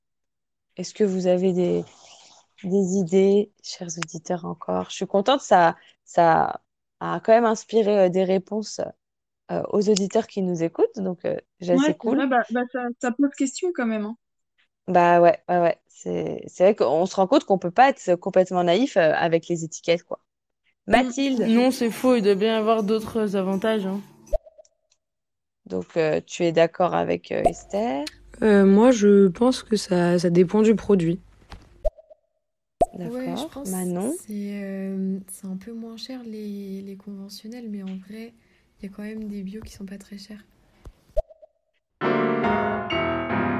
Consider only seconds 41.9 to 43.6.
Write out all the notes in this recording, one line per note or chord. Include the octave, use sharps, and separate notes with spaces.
D3 F#3 G3 A3 A#3 C4
D1 C2 G2 G#3 F5 A#5
E1 E4 C#7 F7
E2 G#2 C#3 F3 G3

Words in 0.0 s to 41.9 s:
Est-ce que vous avez des, des idées, chers auditeurs, encore? Je suis contente, ça, ça a quand même inspiré euh, des réponses euh, aux auditeurs qui nous écoutent. Donc, euh, assez cool. bah, bah, ça, ça, pose question quand même. Hein. Bah ouais, ouais, ouais. C'est, c'est vrai qu'on se rend compte qu'on peut pas être complètement naïf euh, avec les étiquettes, quoi. Mathilde. Non, c'est faux. Il doit bien y avoir d'autres avantages. Hein. Donc, tu es d'accord avec Esther? Moi, je pense que ça, ça dépend du produit. D'accord. Ouais, je pense Manon? C'est un peu moins cher les, les conventionnels, mais en vrai, il y a quand même des bio qui sont pas très chers.